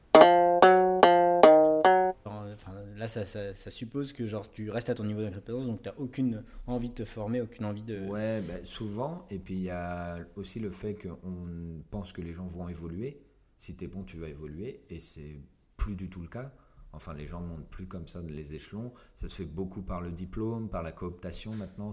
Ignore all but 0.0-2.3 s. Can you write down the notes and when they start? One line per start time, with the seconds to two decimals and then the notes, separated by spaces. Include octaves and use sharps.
0.15 D#3
0.21 F3
0.62 F#3
1.03 F3
1.43 D#3
1.85 F#3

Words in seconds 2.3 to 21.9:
en- Enfin, là, ça, ça, ça suppose que genre tu restes à ton niveau d'incompétence, donc tu n'as aucune envie de te former, aucune envie de. Ouais, bah, souvent. Et puis il y a aussi le fait qu'on pense que les gens vont évoluer. Si t'es bon, tu vas évoluer. Et c'est plus du tout le cas. Enfin, les gens montent plus comme ça les échelons. Ça se fait beaucoup par le diplôme, par la cooptation maintenant.